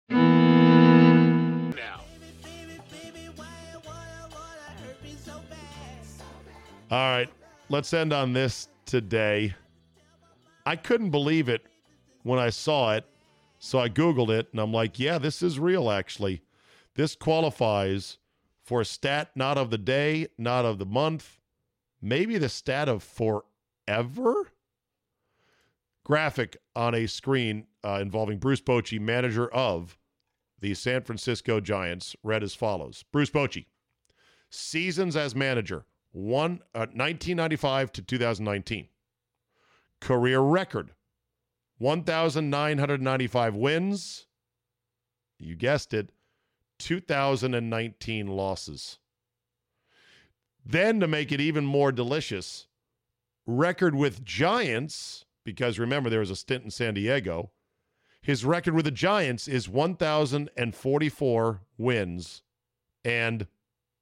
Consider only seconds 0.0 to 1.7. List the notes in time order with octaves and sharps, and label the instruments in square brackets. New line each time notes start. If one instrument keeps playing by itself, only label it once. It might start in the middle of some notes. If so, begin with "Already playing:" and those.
[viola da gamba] E3 A#3 B3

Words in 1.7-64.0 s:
now. All right, let's end on this today. I couldn't believe it when I saw it, so I Googled it, and I'm like, yeah, this is real, actually. This qualifies for a stat not of the day, not of the month, maybe the stat of forever? Graphic on a screen uh, involving Bruce Bochy, manager of the San Francisco Giants, read as follows Bruce Bochy, seasons as manager, one, uh, 1995 to 2019. Career record 1,995 wins. You guessed it, 2019 losses. Then, to make it even more delicious, record with Giants, because remember, there was a stint in San Diego. His record with the Giants is 1,044 wins. And